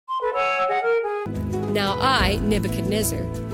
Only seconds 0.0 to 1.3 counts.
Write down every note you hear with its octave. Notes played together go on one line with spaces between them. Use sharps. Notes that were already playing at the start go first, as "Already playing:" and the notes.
C6
A4 B4
C#5 F#5 G#5 E6
G#4 D#5 F#5
A#4 F6
G#4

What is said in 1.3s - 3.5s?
Now I, Nebuchadnezzar,